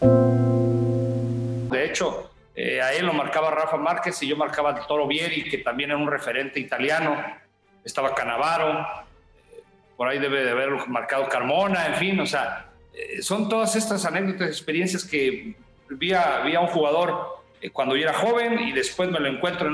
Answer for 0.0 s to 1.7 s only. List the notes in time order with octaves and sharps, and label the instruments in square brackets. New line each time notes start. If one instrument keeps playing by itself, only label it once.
[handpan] A#2 B3 C4 C5 E5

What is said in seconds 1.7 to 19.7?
De hecho, eh, a él lo marcaba Rafa Márquez y yo marcaba Toro Vieri, que también era un referente italiano. Estaba Canavaro, eh, por ahí debe de haber marcado Carmona, en fin, o sea, eh, son todas estas anécdotas, experiencias que vi a, un jugador eh, cuando yo era joven y después me lo encuentro en